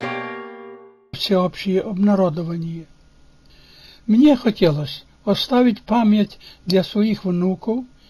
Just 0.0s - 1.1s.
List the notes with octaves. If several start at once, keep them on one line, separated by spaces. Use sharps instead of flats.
B2 A#3 G4 C#5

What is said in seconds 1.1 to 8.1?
всеобщее обнародование. Мне хотелось оставить память для своих внуков